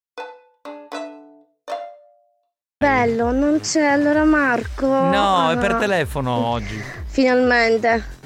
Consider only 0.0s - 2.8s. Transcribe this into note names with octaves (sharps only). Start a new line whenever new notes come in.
B4 A5
G#3 D4
D3 B4 E5
D5 D#5 F5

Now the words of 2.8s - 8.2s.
bello, non c'è allora Marco? No, è per Ah, telefono oggi. Finalmente.